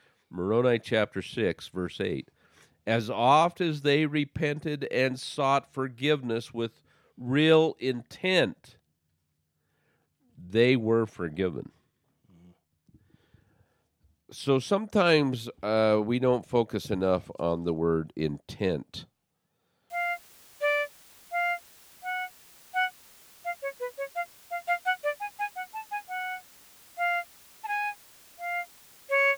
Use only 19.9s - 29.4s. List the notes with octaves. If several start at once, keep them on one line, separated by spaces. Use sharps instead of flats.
F5
D5
F5
F#5
F#5
F5
C#5
B4
C#5
F5
F5
F5
F#5
D5
G#5
G#5
F#5
A5
G#5
F#5
F5
A5
G#5
F5
C#5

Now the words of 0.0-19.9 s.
Moroni chapter six, verse eight. As oft as they repented and sought forgiveness with real intent, they were forgiven so sometimes uh, we don't focus enough on the word intent.